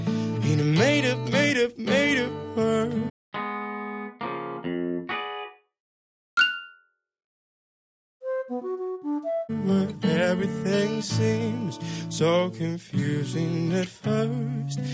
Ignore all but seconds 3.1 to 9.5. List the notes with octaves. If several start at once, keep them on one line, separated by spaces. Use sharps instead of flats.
G#3 B3
C#3 F3 A#3
F2
F#4 G#4 B4 C5 D5
F6 F#6 F7
C5
B3
F#4
F#4
D4
E5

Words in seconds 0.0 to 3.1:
In a made up, made up, made up world